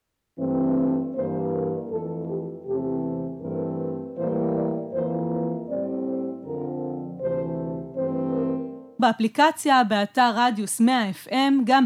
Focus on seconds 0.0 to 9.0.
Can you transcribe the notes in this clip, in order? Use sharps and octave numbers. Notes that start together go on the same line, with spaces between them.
G2 E3 A3 C4
G2 E3 A#3 C5
A#4
F2 E3 A3 A4
G4
E2 C3 E3 A3 C4 G4
G2 E3 A3 C4 A#4
A2 E3 G3 A#3 C5
D5
F2 E3 A#3 C5
C5
A2 G3 C4 D5
C5
F2 D3 F3 C4 A#4
D2 C3 E3 A3 C5
G2 E3 A3 C4 C5
A#4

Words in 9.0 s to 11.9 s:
באפליקציה, באתר רדיוס 100 FM, גם